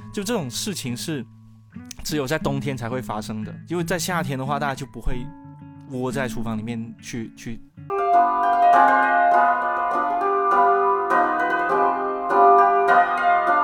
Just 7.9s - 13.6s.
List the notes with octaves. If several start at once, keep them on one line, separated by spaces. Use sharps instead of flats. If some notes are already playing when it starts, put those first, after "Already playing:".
Already playing: G4 C5
F5
B3 D4 F4
G5
F5
D#5
G#3 C4 F4 D5
C5
D#5
G#3 B3 F4
D5
C5
B3 D4 F4 D5
G#4
G4
G3 B3 F4
F3 B3 D#4
B4
B4
C5
F3 G#3 C4 G4
G3 B3 D4 F4
G4
F3 B3 F4 D#5
F5
D4 F4